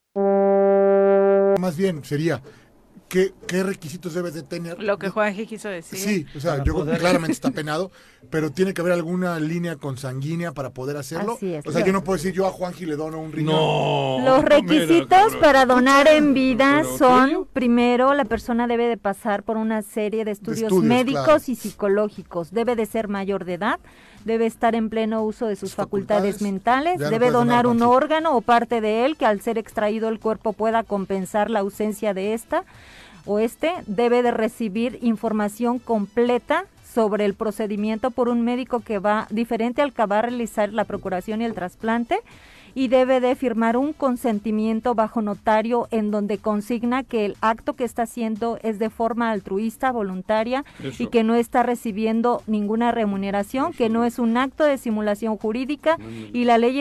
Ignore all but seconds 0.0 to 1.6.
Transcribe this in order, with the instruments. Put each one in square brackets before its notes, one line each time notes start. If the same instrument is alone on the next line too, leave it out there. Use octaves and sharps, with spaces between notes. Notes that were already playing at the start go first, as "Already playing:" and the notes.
[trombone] G3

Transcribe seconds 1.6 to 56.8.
más bien sería, ¿qué, qué requisitos debes de tener? Lo que Juanji quiso decir. Sí, o sea, yo claramente está penado, pero tiene que haber alguna línea consanguínea para poder hacerlo. o sea, yo no puedo decir yo a Juanji le dono un riñón. No. Los requisitos para donar en vida son, primero, la persona debe de pasar por una serie de estudios, médicos y psicológicos. Debe de ser mayor de edad debe estar en pleno uso de sus facultades, mentales, debe donar un órgano o parte de él que al ser extraído el cuerpo pueda compensar la ausencia de esta o este, debe de recibir información completa sobre el procedimiento por un médico que va diferente al que va a realizar la procuración y el trasplante y debe de firmar un consentimiento bajo notario en donde consigna que el acto que está haciendo es de forma altruista, voluntaria y que no está recibiendo ninguna remuneración, que no es un acto de simulación jurídica y la ley